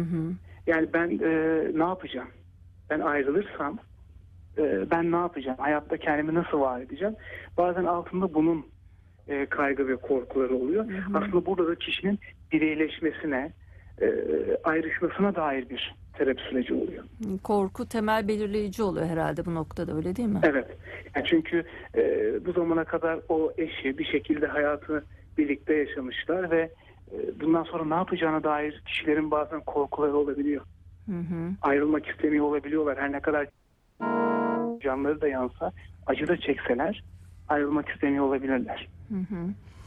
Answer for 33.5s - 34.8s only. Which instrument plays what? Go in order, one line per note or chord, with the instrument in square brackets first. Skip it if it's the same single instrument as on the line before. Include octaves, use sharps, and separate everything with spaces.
[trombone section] D3 E4 [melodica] G#3 A#4 [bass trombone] A#3